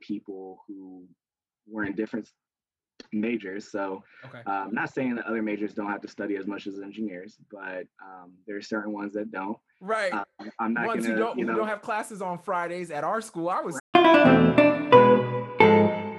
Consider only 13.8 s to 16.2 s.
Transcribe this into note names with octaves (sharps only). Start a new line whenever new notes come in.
F4
E4
D4
E2 B2 A3 C4
D4
B2 G#3 B4
G#2 F3 G#3 A4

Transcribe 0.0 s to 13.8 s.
people who were in different majors. So, Okay. um, not saying that other majors don't have to study as much as engineers, but um, there are certain ones that don't. Right. Um, I'm not Ones gonna, who don't you who know, don't have classes on Fridays at our school. I was